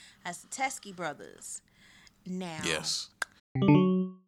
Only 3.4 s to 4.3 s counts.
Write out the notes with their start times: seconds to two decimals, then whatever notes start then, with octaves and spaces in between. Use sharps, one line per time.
3.55 C3
3.62 G3
3.68 D3
3.75 F#3